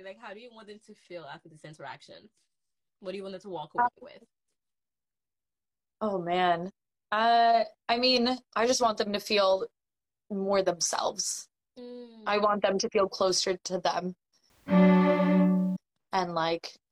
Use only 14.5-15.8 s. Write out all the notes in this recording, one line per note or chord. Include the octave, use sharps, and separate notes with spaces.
F#3 D4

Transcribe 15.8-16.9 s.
And like,